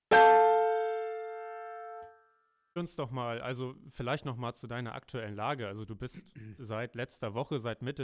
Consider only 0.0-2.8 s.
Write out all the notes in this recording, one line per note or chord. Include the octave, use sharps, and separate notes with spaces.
A4 F5 A5 G6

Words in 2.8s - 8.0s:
uns doch mal, also vielleicht noch mal zu deiner aktuellen Lage. Also du bist seit letzter Woche, seit Mitte